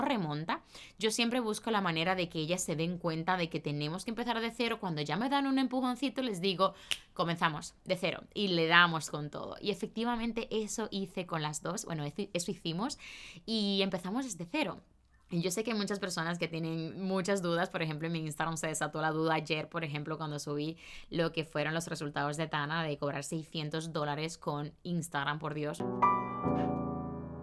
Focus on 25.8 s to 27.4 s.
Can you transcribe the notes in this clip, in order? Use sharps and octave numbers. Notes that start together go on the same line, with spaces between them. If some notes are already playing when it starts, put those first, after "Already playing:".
Already playing: B1 B2 G3 B3
B5 D6
E2 C#3 G3 B3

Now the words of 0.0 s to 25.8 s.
remonta, yo siempre busco la manera de que ellas se den cuenta de que tenemos que empezar de cero. Cuando ya me dan un empujoncito, les digo, comenzamos de cero y le damos con todo. Y efectivamente eso hice con las dos, bueno, eso hicimos y empezamos desde cero. Y yo sé que hay muchas personas que tienen muchas dudas, por ejemplo, en mi Instagram se desató la duda ayer, por ejemplo, cuando subí lo que fueron los resultados de Tana de cobrar 600 dólares con Instagram, por Dios,